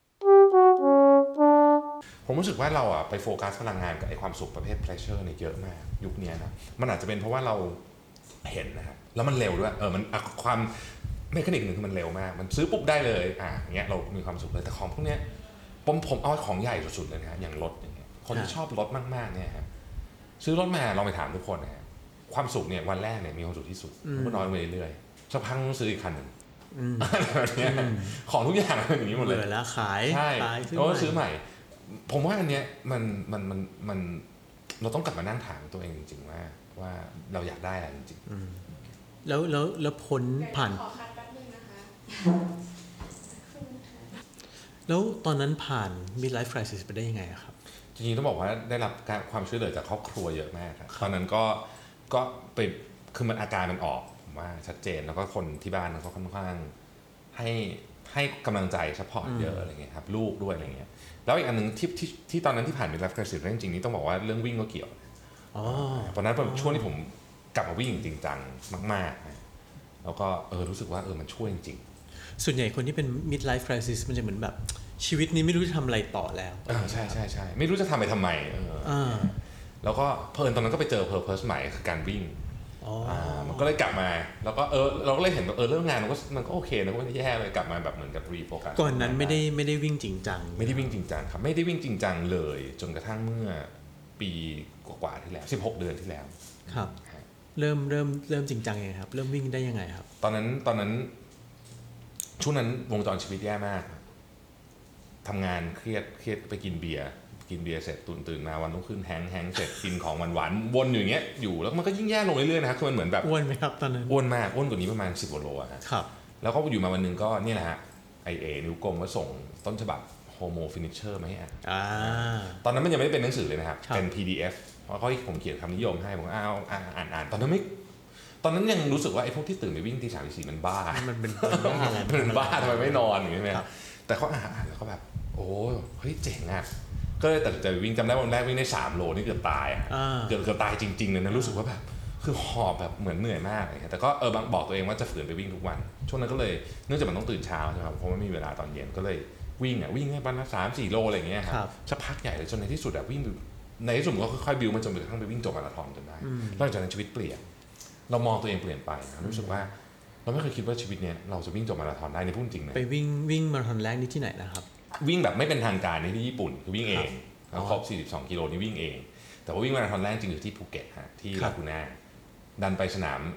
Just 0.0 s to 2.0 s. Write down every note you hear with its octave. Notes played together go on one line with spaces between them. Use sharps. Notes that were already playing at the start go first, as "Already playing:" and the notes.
G4
F#4
C#4
D4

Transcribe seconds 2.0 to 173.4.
ผมรู้สึกว่าเราอะไปโฟกัสพลังงานกับไอความสุขประเภท pleasure เนี่ยเยอะมาก ยุคเนี้ยนะมันอาจจะเป็นเพราะว่าเรา เห็นนะฮะแล้วมันเร็วด้วยเออมันอะความเมคานิกหนึ่งคือมันเร็วมาก มันซื้อปุ๊บได้เลยอะอย่างเงี้ยเรามีความสุขเลยแต่ของพวกเนี้ยผมผมเอาของใหญ่สุดๆเลยนะฮะอย่างรถอย่างเงี้ยคนที่ฮะชอบรถมากๆเนี่ยฮะซื้อรถมาลองไปถามทุกคนนะฮะความสุขเนี่ยวันแรกเนี่ยมีความสุขที่สุดมันก็น้อยลงไปเรื่อยๆสักพักต้องซื้ออีกคันหนึ่งอะไรแบบเนี้ยของทุกอย่างเป็นอย่างนี้หมดเลยเบื่อแล้วขายใช่ขายซื้อแล้วก็ใหม่ซื้อใหม่ผมว่าอันเนี้ยมันมันมันมันเราต้องกลับมานั่งถามตัวเองจริง ๆ ว่าว่าเราอยากได้อะไรจริงแล้วแล้วแล้วพ้นเดี๋ยวผ่านขอคัดแป๊บนึงนะคะ แล้วตอนนั้นผ่าน midlife crisis ไปได้ยังไงอะครับๆจริงๆ ต้องบอกว่าได้รับการความช่วยเหลือจากครอบครัวเยอะมากครับตอนนั้นก็ ก็ไปคือมันอาการมันออกผมว่าชัดเจนแล้วก็คนที่บ้านเขาค่อนข้างให้ ให้กำลังใจ support เยอะอะไรเงี้ยครับ ลูกด้วยอะไรเงี้ย แล้วอีกอันหนึ่งที่ที่ที่ตอนนั้นที่ผ่าน midlife crisis จริงๆนี่ต้องบอกว่าเรื่องวิ่งก็เกี่ยว อ๋อตอนนั้นเป็นช่วงที่ผมกลับมาวิ่งจริงจังมากๆนะแล้วก็เออรู้สึกว่าเออมันช่วยจริง ส่วนใหญ่คนที่เป็น midlife crisis มันจะเหมือนแบบ ชีวิตนี้ไม่รู้จะทำอะไรต่อแล้วๆอ่าใช่ใช่ใช่ไม่รู้จะทำไปทำไมเอออ่า แล้วก็เพลินตอนนั้นก็ไปเจอ purpose ใหม่คือการวิ่งอ๋อออ่า มันก็เลยกลับมา แล้วก็เออเราก็เลยเห็นว่าเออเรื่องงานมันก็มันก็โอเคนะก็ไม่ได้แย่เลยกลับมาแบบเหมือนกับ refocus ก่อนนั้นไม่ได้ไม่ได้วิ่งจริงจัง ไม่ได้วิ่งจริงจังครับไม่ได้วิ่งจริงจังเลย จนกระทั่งเมื่อ ปี กว่าๆที่แล้ว 16 เดือนที่แล้ว ครับฮะเริ่มเริ่มเริ่มจริงจังยังไงครับ เริ่มวิ่งได้ยังไงครับ ตอนนั้นตอนนั้นช่วงนั้นวงจรชีวิตแย่มากทำงานเครียดเครียดไปกินเบียร์ กินเบียร์เสร็จตื่นตื่นมาวันรุ่งขึ้น hang hang เสร็จกินของหวานหวานๆวนอยู่อย่างเงี้ยอยู่แล้วมันก็ยิ่งแย่ลงเรื่อยๆนะครับคือมันเหมือนแบบอ้วนไหมครับตอนนั้นอ้วนมากอ้วนกว่านี้ประมาณ10กว่าโลอะฮะครับ แล้วก็อยู่มาวันหนึ่งก็เนี่ยแหละฮะไอ้เอ๋นิ้วกลมก็ส่งต้นฉบับ Homo Finisher มาให้อ่านอ่า ตอนนั้นมันยังไม่ได้เป็นหนังสือเลยนะครับครับเป็น PDF เพราะเขาให้ผมเขียนคำนิยมให้ผมก็อ้าวอ่านอ่านอ่านตอนนั้นไม่ ตอนนั้นยังรู้สึกว่าไอ้พวกที่ตื่นไปวิ่งตีสามตีสี่มันบ้ามันเป็นมันบ้าอะไรมันบ้าทำไมไม่นอนอย่างนี้ไหมครับแต่เขาอ่านอ่านแล้วก็แบบโอ้เฮ้ยเจ๋งอะก็เลยตัดสินใจไปวิ่งจำได้วันแรกวิ่งได้สามโลนี่เกือบตายอะอ่า เกือบเกือบตายจริงๆเลยนะรู้สึกว่าแบบคือหอบแบบเหมือนเหนื่อยมากเลยแต่ก็เออบางบอกตัวเองว่าจะฝืนไปวิ่งทุกวันช่วงนั้นก็เลยเนื่องจากมันต้องตื่นเช้าใช่ไหมครับเพราะไม่มีเวลาตอนเย็นก็เลยวิ่งอะวิ่งให้วันละสามสี่โลอะไรอย่างเงี้ยคครัรับบสักพักใหญ่เลยจนในที่สุดอะวิ่งในที่สุดมันก็ค่อยๆบิวมันจนกระทั่งไปวิ่งจบมาราธอนจนได้หลังจากนั้นชีวิตเปลี่ยนเรามองตัวเองเปลี่ยนไปนะรู้สึกว่าเราไม่เคยคิดว่าชีวิตเนี้ยเราจะวิ่งจบมาราธอนได้ในพูดจริงนะ ไปวิ่งวิ่งมาราธอนแรกนี่ที่ไหนนะครับวิ่งแบบไม่เป็นทางการในที่ญี่ปุ่นคือวิ่งเอง ครับแล้วครบ 42 กิโลนี่วิ่งเอง แต่ว่าวิ่งมาราธอนแรกจริงอยู่ที่ภูเก็ตฮะที่ครัลาบกูน่าดันไปสนาม